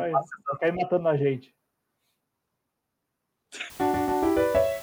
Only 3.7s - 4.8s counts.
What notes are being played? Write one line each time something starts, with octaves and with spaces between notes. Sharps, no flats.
D4 F#4
D4 F#4
D4 F#4
E4 G4
B4 D5
C#5 E5